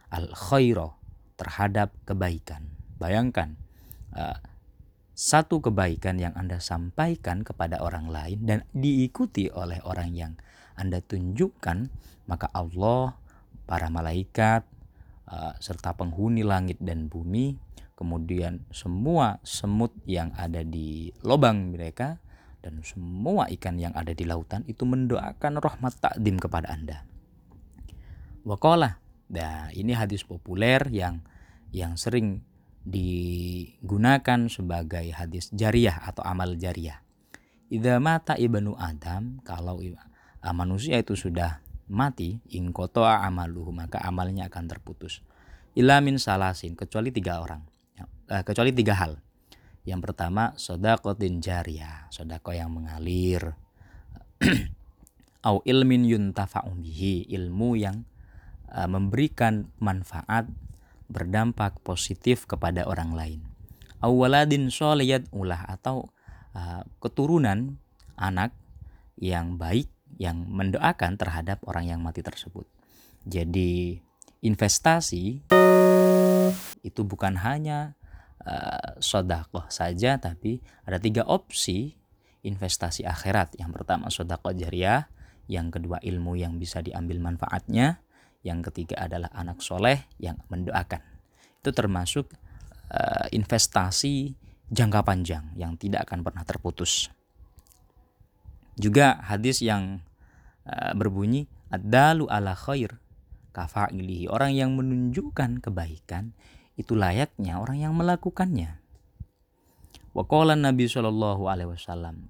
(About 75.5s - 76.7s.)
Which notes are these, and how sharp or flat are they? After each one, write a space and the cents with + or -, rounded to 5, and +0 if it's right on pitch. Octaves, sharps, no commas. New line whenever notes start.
F#3 +0 D#5 -15